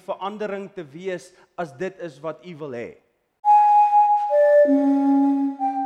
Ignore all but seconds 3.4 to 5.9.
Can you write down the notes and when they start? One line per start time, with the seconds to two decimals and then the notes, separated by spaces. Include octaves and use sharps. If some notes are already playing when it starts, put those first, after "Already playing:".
3.45 G#5
4.30 D5
4.67 C#4
5.60 G5